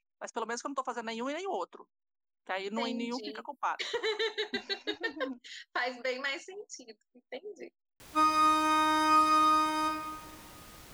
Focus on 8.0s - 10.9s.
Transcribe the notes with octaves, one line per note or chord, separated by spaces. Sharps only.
D#4 D#6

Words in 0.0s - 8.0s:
mas pelo menos que eu não tô fazendo nenhum e nem outro. Que aí não, nenhum fica culpado. Faz bem mais sentido, entendi.